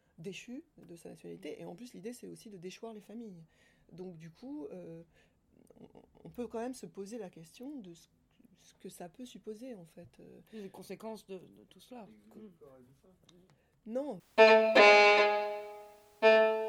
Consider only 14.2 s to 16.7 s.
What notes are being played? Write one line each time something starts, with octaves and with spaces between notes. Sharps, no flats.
A3
G#3
A3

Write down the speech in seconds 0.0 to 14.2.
déchu de sa nationalité, et en plus l'idée c'est aussi de déchoir les familles. Donc du coup, on peut quand même se poser la question de ce ce que ça peut supposer en fait. Euh. Les conséquences de, tout cela. Non,